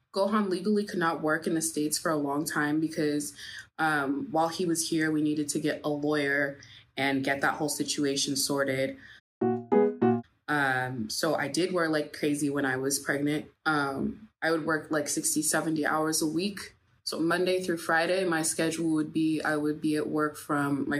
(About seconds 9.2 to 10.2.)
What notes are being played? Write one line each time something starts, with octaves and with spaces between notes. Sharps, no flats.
A#2 F#4
G#3 B3 G#4
A#2 F#4